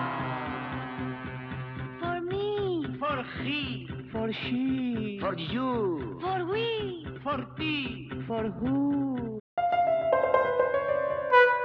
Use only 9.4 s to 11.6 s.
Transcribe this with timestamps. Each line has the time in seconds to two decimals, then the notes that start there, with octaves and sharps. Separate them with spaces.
9.58 F5
9.72 F5
9.87 E5
10.01 E5
10.13 C5
10.24 C5
10.34 C5
10.45 B4
10.59 C5
10.74 C#5
10.88 D5
11.10 D5
11.32 B4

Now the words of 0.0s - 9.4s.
For me. For he. For she. For you. For we. For thee. For who.